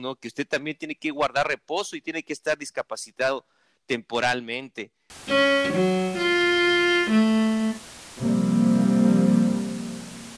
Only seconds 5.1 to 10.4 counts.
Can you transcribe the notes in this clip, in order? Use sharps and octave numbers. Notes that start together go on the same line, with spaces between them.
C#4
F#3
F4
A3
C3 F3 G3 A#3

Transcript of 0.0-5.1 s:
¿no? Que usted también tiene que guardar reposo y tiene que estar discapacitado temporalmente.